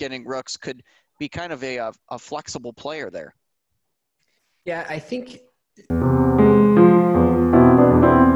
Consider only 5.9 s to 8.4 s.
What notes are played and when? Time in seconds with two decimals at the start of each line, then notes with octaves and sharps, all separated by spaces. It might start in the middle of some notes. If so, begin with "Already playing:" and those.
Already playing: E2
6.01 C3
6.38 G#3
6.77 F3
7.14 E2
7.53 B2 C4 E4
7.78 B3 D4
7.90 E2
8.02 C4 E4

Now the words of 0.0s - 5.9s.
getting Rooks. Could be kind of a, a, a flexible player there. Yeah, I think